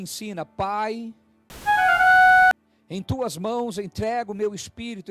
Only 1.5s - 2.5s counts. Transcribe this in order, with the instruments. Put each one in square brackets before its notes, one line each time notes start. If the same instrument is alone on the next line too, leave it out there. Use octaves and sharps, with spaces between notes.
[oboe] G#5
F#5
F5
F#5